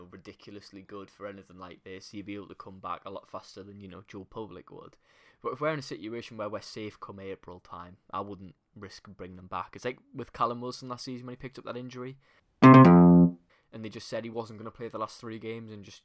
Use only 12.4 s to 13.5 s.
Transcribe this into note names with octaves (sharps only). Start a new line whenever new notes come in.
C3
C3
F2